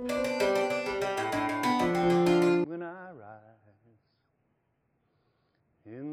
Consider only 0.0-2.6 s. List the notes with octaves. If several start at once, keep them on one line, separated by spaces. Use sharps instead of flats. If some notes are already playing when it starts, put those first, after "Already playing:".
Already playing: B3
D4
C4
D4
G3 C4
D4
D4
G3
G3
A2
A2 D4
A2
B3
D3 F3
C4
F3
D3
D4 F4
F4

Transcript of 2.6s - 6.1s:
when I rise, in